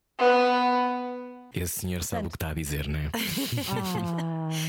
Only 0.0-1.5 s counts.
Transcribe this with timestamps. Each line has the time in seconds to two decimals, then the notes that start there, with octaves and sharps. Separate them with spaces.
0.19 B3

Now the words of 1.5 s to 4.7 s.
Esse senhor sabe o que está a dizer, não é? Ah,